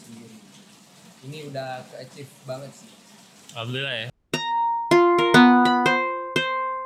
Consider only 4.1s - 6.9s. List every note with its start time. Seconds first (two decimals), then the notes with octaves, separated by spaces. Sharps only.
4.34 A#5
4.91 F4
5.18 A#4
5.34 B3
5.65 B5
5.86 C5
6.36 C5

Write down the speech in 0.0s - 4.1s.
sendiri. Ini udah ke achieve banget sih. Alhamdulillah ya.